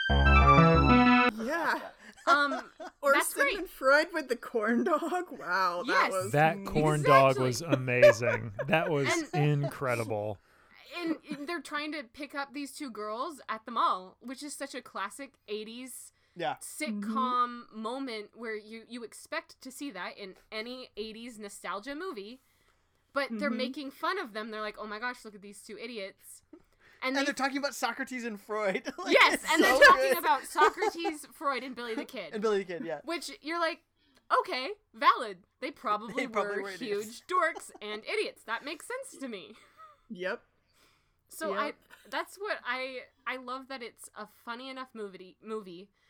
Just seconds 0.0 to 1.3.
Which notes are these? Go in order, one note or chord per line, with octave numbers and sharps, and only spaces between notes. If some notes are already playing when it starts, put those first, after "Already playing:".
Already playing: G6
C#2
C#2 E6
D6
C#3
D6
E3 E6
C#2
B3
B3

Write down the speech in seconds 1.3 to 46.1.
Yeah. Um, Or That's great. Sigmund Freud with the corn dog. Wow, that Yes. was that corn dog was amazing. That was incredible. and, and they're trying to pick up these two girls at the mall, which is such a classic 80s yeah. sitcom moment where you you expect to see that in any 80s nostalgia movie but they're mm-hmm. making fun of them they're like oh my gosh look at these two idiots and, And they they're talking about Socrates and Freud. Like, yes it's and they're talking good. about socrates freud and billy the kid and Billy the Kid. Yeah. which you're like okay valid they probably, They probably were, were huge dorks and idiots that makes sense to me Yep. So Yep. I that's what I I love that it's a funny enough movie movie.